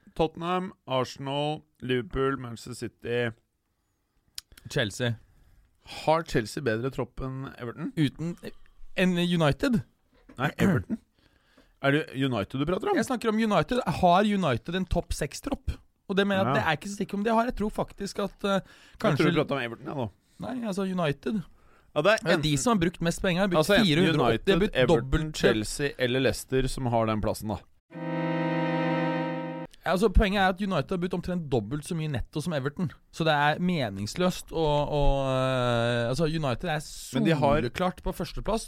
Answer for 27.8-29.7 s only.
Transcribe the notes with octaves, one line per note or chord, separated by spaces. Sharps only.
E3 C4 D#4